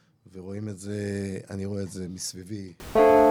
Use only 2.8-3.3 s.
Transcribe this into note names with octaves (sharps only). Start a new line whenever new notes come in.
A3 D4 A4 C5 F5 A5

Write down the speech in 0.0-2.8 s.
ורואים את זה, אני רואה את זה מסביבי